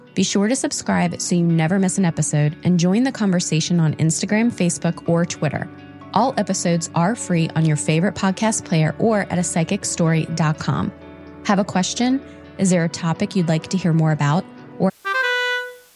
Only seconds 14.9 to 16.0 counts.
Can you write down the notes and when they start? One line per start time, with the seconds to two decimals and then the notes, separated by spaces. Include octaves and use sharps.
15.05 G4
15.14 C5
15.23 B4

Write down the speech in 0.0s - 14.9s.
Be sure to subscribe so you never miss an episode and join the conversation on Instagram, Facebook, or Twitter. All episodes are free on your favorite podcast player or at a psychicsstory.com. Have a question? Is there a topic you'd like to hear more about? Or